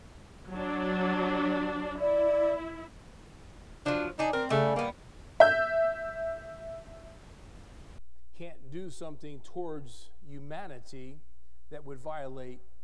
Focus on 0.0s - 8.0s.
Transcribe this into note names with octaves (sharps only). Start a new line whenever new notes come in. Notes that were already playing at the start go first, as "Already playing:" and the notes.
F#3 D4
E4 D5
F3 F#3 D4
D4 D#4 G#4
C4 A#4
C#3 G3 A3
G3 A#3 B3
E5 G6